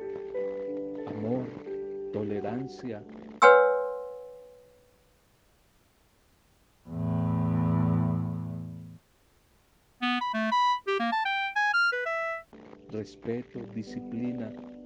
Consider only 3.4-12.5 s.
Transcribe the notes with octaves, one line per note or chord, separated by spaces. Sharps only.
B4 C#5 F#5 G#5 C6 E6
E2 A2
B3
B5
A3
B5
G4
A#3
A5
G5
G#5
F6
B4
E5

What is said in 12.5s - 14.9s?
respeto, disciplina